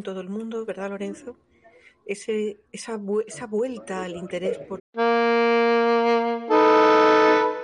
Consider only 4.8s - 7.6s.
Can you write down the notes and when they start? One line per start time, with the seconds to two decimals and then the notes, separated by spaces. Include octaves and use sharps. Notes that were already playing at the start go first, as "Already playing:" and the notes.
4.97 A#3
6.51 D#4 A4 B4